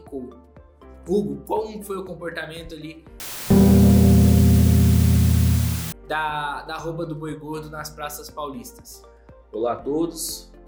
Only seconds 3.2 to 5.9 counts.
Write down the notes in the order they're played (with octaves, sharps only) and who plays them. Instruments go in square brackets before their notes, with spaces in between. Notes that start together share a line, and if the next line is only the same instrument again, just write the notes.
[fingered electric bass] E2 A#2 G3